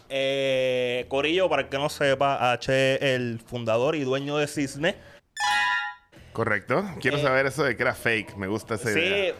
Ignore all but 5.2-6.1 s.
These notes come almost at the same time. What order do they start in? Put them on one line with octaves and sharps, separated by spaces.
A6 G#5 B5 F6 A#6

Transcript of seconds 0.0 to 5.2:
Eh, Corillo, para el que no sepa, H es el fundador y dueño de Cisne.